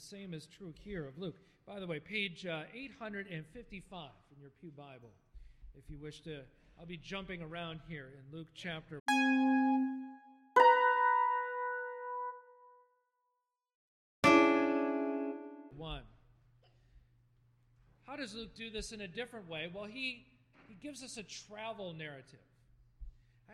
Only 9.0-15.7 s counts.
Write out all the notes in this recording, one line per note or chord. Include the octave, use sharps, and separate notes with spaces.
C4 G#5
B4 A#5
C#4 D4 E4 G#4